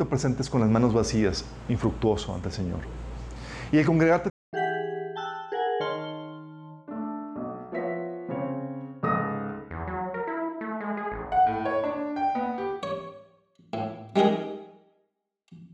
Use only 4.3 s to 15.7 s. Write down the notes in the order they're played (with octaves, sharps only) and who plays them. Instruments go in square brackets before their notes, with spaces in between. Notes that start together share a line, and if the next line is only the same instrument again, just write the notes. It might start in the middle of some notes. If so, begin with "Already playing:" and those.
[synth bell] E3 G4 G#4 F#5 G6 B6
G5 A5 E6 F#6
G#4 A#4 F#5 G#5
D#3 C#5 A5 C6 F6 G7
[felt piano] A3 D4
B1
F3 B3 C#5 E5 B6
C#3 C4 C#5
C#2 G#2 A4 D#6 A#6
[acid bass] E2
F#3
A#4
E4
A3
G#3
G#4
A1
[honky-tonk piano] F#5
A2
C#5
D4
G5
B3
G4
[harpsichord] C#5
A2
G3 G#3 D#4 G#4 A#4